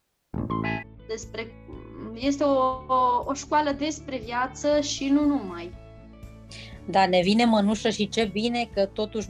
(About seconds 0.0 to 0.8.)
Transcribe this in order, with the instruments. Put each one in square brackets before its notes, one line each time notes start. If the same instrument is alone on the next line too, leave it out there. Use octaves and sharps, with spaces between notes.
[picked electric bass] E1 A1
[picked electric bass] A1 [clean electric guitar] C6
[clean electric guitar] E5 G#5 A5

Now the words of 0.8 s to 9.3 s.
despre este o, o, o școală despre viață și nu numai. Da, ne vine mănușă și ce bine că totuși